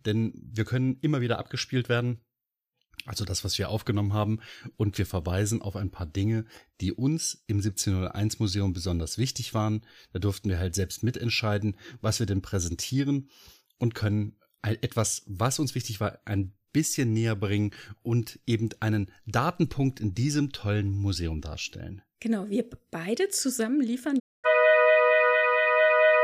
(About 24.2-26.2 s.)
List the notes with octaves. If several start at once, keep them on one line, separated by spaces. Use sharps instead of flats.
B4 D#5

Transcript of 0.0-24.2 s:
denn wir können immer wieder abgespielt werden. Also das, was wir aufgenommen haben. Und wir verweisen auf ein paar Dinge, die uns im 1701 Museum besonders wichtig waren. Da durften wir halt selbst mitentscheiden, was wir denn präsentieren und können etwas, was uns wichtig war, ein bisschen näher bringen und eben einen Datenpunkt in diesem tollen Museum darstellen. Genau, wir beide zusammen liefern